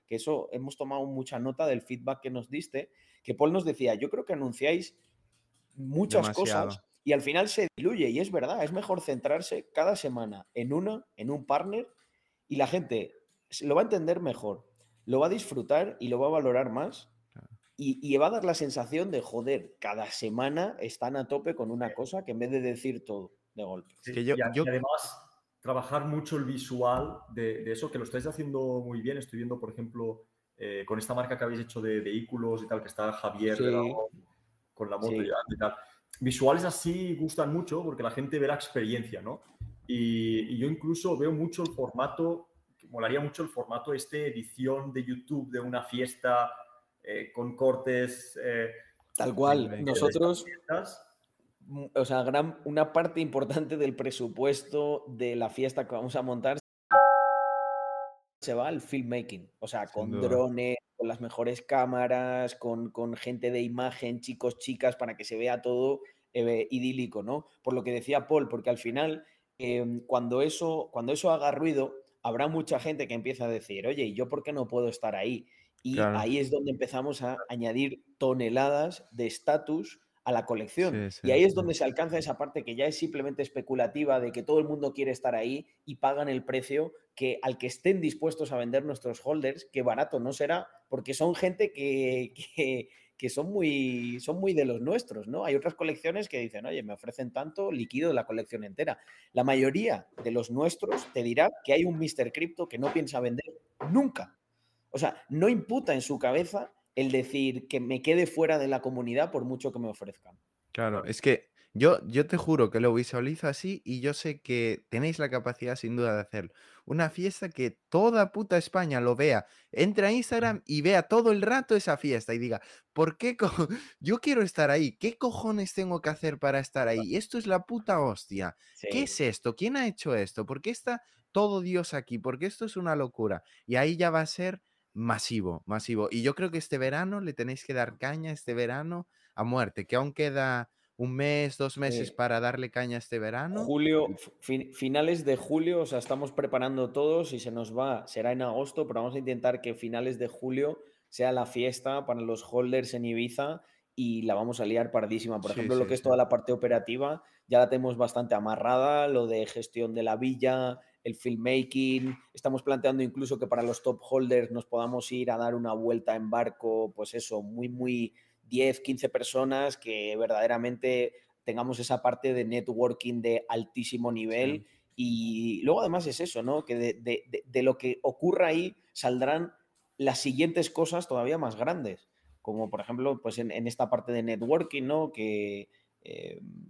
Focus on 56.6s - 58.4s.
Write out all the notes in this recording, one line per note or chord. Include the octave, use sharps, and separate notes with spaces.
C#5 G5 G#5 E6 G6